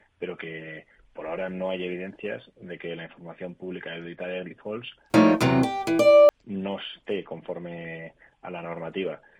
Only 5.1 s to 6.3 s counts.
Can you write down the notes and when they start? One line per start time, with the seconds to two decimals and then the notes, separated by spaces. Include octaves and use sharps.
5.14 F3 G3 A3 A#3 D#4 C#5
5.41 E2 C3 F#3 C4
5.63 G4
5.87 E3
5.99 D5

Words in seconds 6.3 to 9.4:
no esté conforme a la normativa.